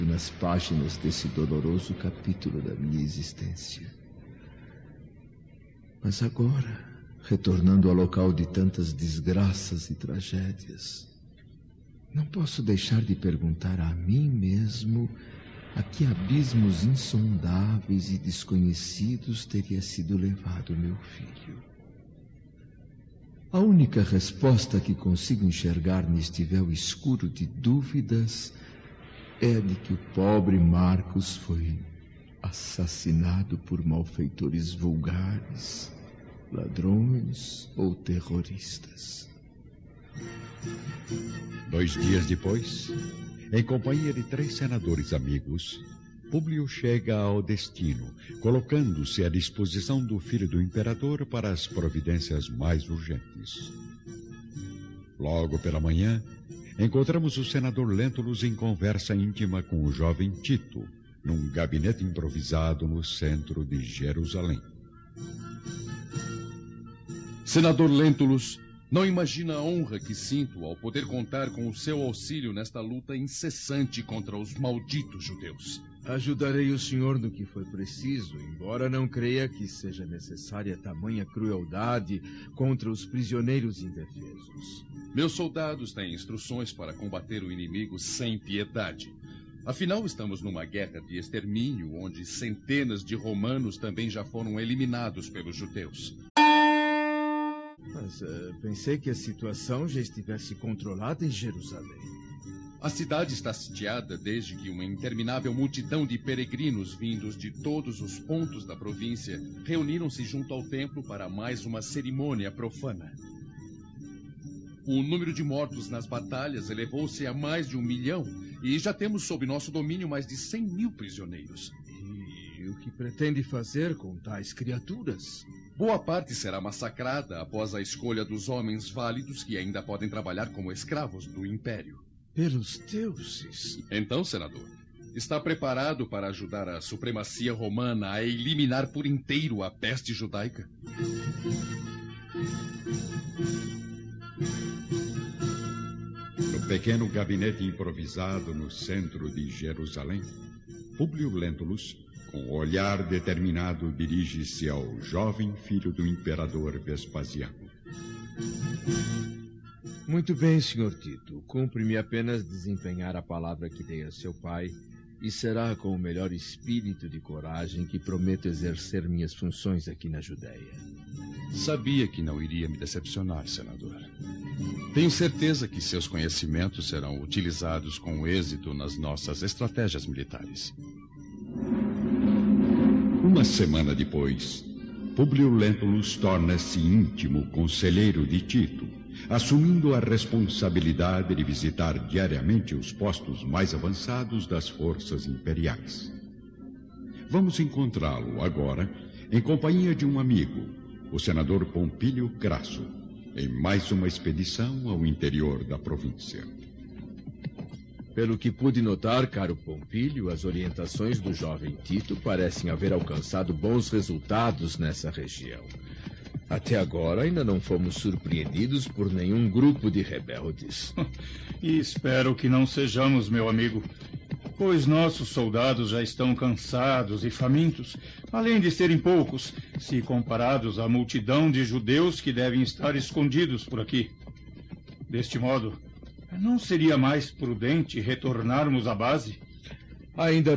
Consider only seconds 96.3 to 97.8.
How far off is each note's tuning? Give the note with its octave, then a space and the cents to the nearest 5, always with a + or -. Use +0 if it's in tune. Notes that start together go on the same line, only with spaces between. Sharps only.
D4 +40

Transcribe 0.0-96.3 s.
nas páginas desse doloroso capítulo da minha existência. Mas agora, retornando ao local de tantas desgraças e tragédias, não posso deixar de perguntar a mim mesmo a que abismos insondáveis e desconhecidos teria sido levado meu filho. A única resposta que consigo enxergar neste véu escuro de dúvidas é de que o pobre Marcos foi assassinado por malfeitores vulgares, ladrões ou terroristas. Dois dias depois, em companhia de três senadores amigos, Públio chega ao destino, colocando-se à disposição do filho do imperador para as providências mais urgentes. Logo pela manhã, encontramos o senador Lentulus em conversa íntima com o jovem Tito, num gabinete improvisado no centro de Jerusalém. Senador Lentulus, não imagina a honra que sinto ao poder contar com o seu auxílio nesta luta incessante contra os malditos judeus. Ajudarei o senhor no que for preciso, embora não creia que seja necessária tamanha crueldade contra os prisioneiros indefesos. Meus soldados têm instruções para combater o inimigo sem piedade. Afinal, estamos numa guerra de extermínio onde centenas de romanos também já foram eliminados pelos judeus.